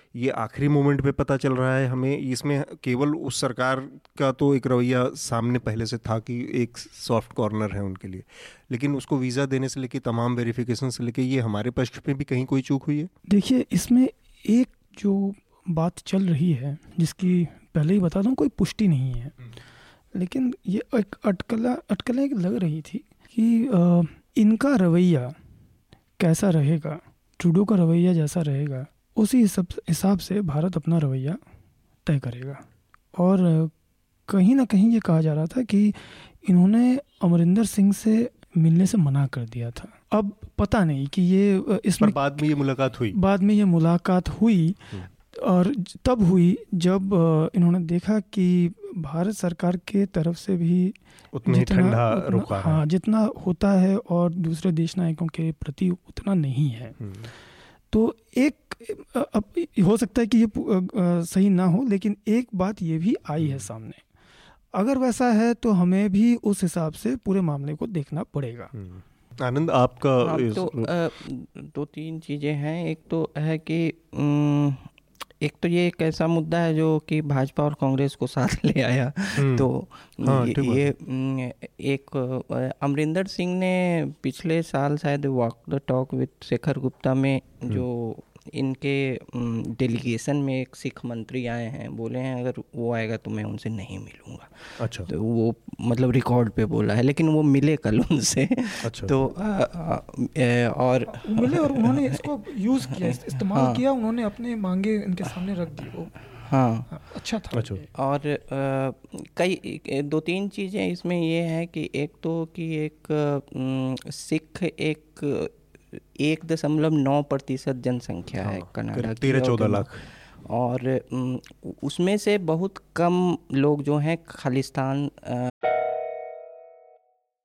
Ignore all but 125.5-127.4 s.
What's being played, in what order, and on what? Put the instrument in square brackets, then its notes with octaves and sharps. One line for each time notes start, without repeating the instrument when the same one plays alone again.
[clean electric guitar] A#4 B4 D#5 E5 F#5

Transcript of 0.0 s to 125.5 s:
ये आखिरी मोमेंट पे पता चल रहा है हमें, इसमें केवल उस सरकार का तो एक रवैया सामने पहले से था कि एक सॉफ्ट कॉर्नर है उनके लिए, लेकिन उसको वीज़ा देने से लेके तमाम वेरिफिकेशन से लेके ये हमारे पक्ष में भी कहीं कोई चूक हुई है? देखिए, इसमें एक जो बात चल रही है जिसकी पहले ही बता दूँ कोई पुष्टि नहीं है हम्म। लेकिन ये एक अटकला अटकलें लग रही थी कि आ, इनका रवैया कैसा रहेगा ट्रूडो का रवैया जैसा रहेगा उसी हिसाब से भारत अपना रवैया तय करेगा और कहीं ना कहीं ये कहा जा रहा था कि इन्होंने अमरिंदर सिंह से मिलने से मना कर दिया था अब पता नहीं कि ये इसमें बाद में ये मुलाकात हुई बाद में ये मुलाकात हुई हम्म। और तब हुई जब इन्होंने देखा कि भारत सरकार के तरफ़ से भी जितना उतना, हाँ जितना होता है और दूसरे देश नायकों के प्रति उतना नहीं है। हम्म। तो एक अब हो सकता है कि ये सही ना हो लेकिन एक बात ये भी आई है सामने। अगर वैसा है तो हमें भी उस हिसाब से पूरे मामले को देखना पड़ेगा। हम्म। आनंद आपका हाँ, तो दो तीन चीज़ें हैं। एक तो है कि एक तो ये एक ऐसा मुद्दा है जो कि भाजपा और कांग्रेस को साथ ले आया हम्म। तो हाँ, ये, ये एक अमरिंदर सिंह ने पिछले साल शायद walk the talk with Shekhar Gupta में हम्म। जो इनके डेलीगेशन में एक सिख मंत्री आए हैं बोले हैं अगर वो आएगा तो मैं उनसे नहीं मिलूँगा। अच्छा। तो वो मतलब रिकॉर्ड पे बोला है लेकिन वो मिले कल उनसे। अच्छा। तो आ, आ, और मिले और उन्होंने इसको यूज़ किया इस्तेमाल हाँ, किया उन्होंने अपने मांगे इनके सामने रख दी वो हाँ, हाँ अच्छा था। अच्छा। और आ, कई दो तीन चीज़ें इसमें ये है कि एक तो कि एक सिख एक एक दशमलव नौ प्रतिशत जनसंख्या है हाँ, कनाडा तेरह चौदह लाख और उसमें से बहुत कम लोग जो हैं खालिस्तान